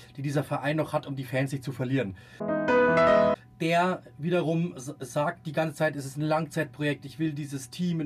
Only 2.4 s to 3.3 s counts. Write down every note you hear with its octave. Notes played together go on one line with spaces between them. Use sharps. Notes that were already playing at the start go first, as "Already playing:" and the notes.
Already playing: E3 G#3 B3
D#4
B3 B4
E3
E5
G#3 D#5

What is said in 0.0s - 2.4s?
die dieser Verein noch hat, um die Fans nicht zu verlieren